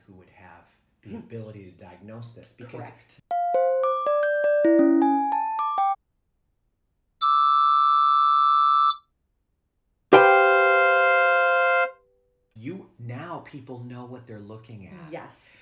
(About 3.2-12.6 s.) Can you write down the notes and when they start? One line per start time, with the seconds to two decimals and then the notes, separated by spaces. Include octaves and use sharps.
3.31 F5
3.54 C5
3.84 D6
4.07 D5
4.23 G6
4.44 D5
4.65 E4
4.79 C#4
5.02 G#5
5.32 A5
5.59 D6
5.78 G5
7.21 D6 E6
10.13 G4 B4 C5 F5 G5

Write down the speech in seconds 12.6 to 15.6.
you now people know what they're looking at. Mm, yes.